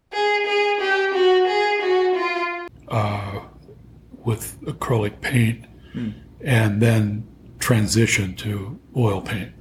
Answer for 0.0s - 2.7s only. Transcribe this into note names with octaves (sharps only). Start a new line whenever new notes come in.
G#4
G#4
G4
F#4
G#4
F#4
F4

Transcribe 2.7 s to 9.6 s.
uh, with acrylic paint, and then transition to oil paint.